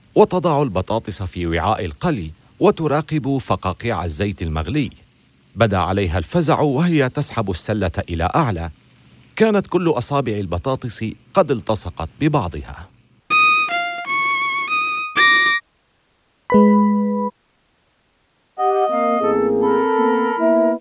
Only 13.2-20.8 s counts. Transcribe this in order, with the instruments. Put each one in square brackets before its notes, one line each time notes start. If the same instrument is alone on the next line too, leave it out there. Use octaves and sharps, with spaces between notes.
[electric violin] D#6
F5
C#6
D#6
D6 A#6
[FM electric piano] G#3 B4 B5
[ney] G4 [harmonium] D#5 [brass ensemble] F#5
[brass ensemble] A#3 [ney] C4 [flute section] F5
[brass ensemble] A1 A#3 G#4 [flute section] A4
[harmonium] A4 [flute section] A#4 B5
[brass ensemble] A#3 B3
[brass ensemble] A#3 B3 E4 [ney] E5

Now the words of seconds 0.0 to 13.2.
وتضع البطاطس في وعاء القلي وتراقب فقاقيع الزيت المغلي. بدا عليها الفزع وهي تسحب السلة إلى أعلى. كانت كل أصابع البطاطس قد التصقت ببعضها.